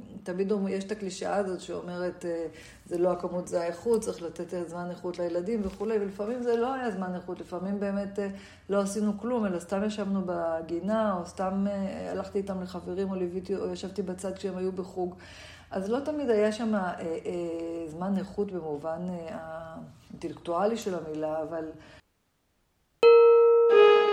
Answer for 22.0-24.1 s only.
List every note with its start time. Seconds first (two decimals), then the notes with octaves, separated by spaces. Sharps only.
23.03 A#4
23.72 G#4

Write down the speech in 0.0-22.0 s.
תמיד יש את הקלישאה הזאת שאומרת, אה, זה לא הכמות, זה האיכות, צריך לתת זמן איכות לילדים וכולי, ולפעמים זה לא היה זמן איכות, לפעמים באמת אה, לא עשינו כלום, אלא סתם ישבנו בגינה, או סתם אה, הלכתי איתם לחברים, או ליוויתי, או ישבתי בצד כשהם היו בחוג. אז לא תמיד היה שם אה, אה, זמן איכות במובן אה, האינטלקטואלי של המילה, אבל...